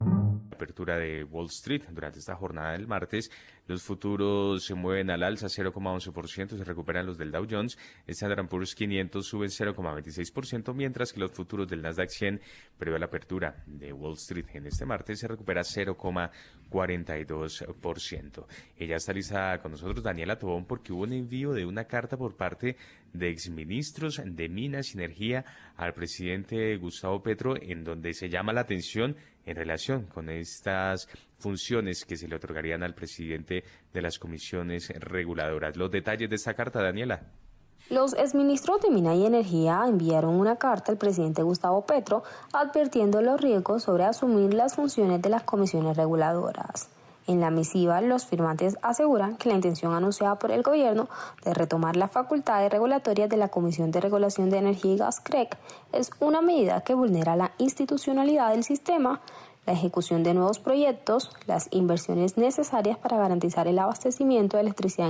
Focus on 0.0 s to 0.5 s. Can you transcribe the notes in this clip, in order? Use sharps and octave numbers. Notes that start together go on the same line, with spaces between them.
A2
F#3
G3
G#2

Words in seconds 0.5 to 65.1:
apertura de Wall Street durante esta jornada del martes, los futuros se mueven al alza 0,11%, se recuperan los del Dow Jones. Standard Poor's 500 suben 0,26%, mientras que los futuros del Nasdaq 100 previo la apertura de Wall Street en este martes se recupera 0,42%. Ella está lista con nosotros, Daniela Tobón, porque hubo un envío de una carta por parte de exministros de Minas y Energía al presidente Gustavo Petro, en donde se llama la atención en relación con estas funciones que se le otorgarían al presidente de las comisiones reguladoras. Los detalles de esta carta, Daniela. Los exministros de Mina y Energía enviaron una carta al presidente Gustavo Petro advirtiendo los riesgos sobre asumir las funciones de las comisiones reguladoras. En la misiva, los firmantes aseguran que la intención anunciada por el gobierno de retomar las facultades regulatorias de la Comisión de Regulación de Energía y Gas CREC es una medida que vulnera la institucionalidad del sistema, la ejecución de nuevos proyectos, las inversiones necesarias para garantizar el abastecimiento de electricidad